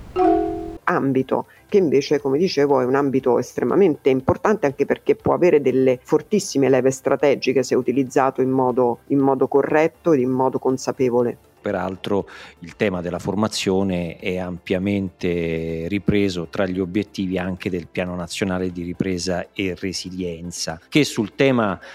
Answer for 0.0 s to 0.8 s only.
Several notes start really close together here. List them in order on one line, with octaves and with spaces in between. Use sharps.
F#4 F#5 E4 F5 G#4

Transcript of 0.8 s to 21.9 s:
ambito che invece, come dicevo, è un ambito estremamente importante anche perché può avere delle fortissime leve strategiche se utilizzato in modo, in modo corretto ed in modo consapevole. Peraltro il tema della formazione è ampiamente ripreso tra gli obiettivi anche del Piano Nazionale di Ripresa e Resilienza, che sul tema